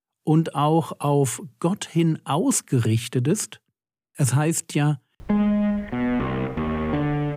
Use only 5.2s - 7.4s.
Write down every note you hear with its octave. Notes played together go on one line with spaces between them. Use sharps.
G#3
B2
C2
D#2
D3